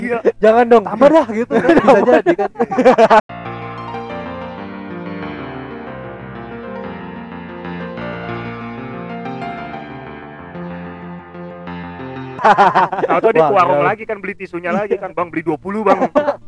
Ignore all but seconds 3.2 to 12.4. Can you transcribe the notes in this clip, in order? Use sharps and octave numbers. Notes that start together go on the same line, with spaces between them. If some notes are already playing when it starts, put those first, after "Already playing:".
A#1 F5
A#2 G5
A#3 C6
A#2 C6
A#5
A#3 G5
F2 D5
F2 C5
A#3 A#4
G2
G2
F3
G2
D2
C3
C3
A#3
C2 C5
A#2
C2
A#2
A#3 A#4
G3 C5
A#4
F2
F2
A#3
F2
F3
F2
A#3 C5
A#1 D5
A#3
F5
A#2
A#3
A#3
C3
F3
A#3 F5
C3 G5
D2 F5
D2 F5
D2 G5
C3
D2
D2
F2
F3
F2
F2
F3
F3
F3
F3
F2
F2
C3
C3